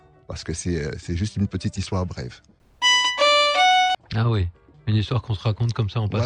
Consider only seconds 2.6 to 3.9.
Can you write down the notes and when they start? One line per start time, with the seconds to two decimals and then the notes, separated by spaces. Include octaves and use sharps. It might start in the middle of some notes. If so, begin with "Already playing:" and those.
2.83 B5
3.18 D5
3.56 F#5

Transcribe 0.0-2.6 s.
parce que c'est euh, c'est juste une petite histoire brève.